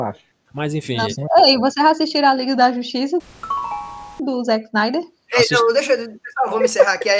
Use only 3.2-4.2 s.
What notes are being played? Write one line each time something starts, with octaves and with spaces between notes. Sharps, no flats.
E6
C#6
B5
A#5
G#5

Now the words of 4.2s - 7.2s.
do Zack Snyder? Ei, não, deixa eu. Pessoal, vamos encerrar aqui. Aí,